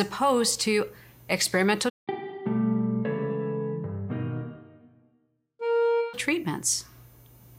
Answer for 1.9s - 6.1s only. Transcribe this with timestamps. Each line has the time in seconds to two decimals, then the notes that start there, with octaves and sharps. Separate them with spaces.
2.09 G4
2.46 B1 G3 A3
3.05 C#3 E3 G#3 A4 B4 C#5
3.84 G2
4.09 D#2 B2 A#3 D#4
5.61 A#4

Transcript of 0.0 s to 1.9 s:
opposed to experimental